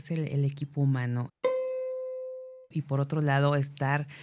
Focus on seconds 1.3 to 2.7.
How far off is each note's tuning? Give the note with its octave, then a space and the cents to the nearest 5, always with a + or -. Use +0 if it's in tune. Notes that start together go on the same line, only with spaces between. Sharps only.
C5 -25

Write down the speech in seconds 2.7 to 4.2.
Y por otro lado, estar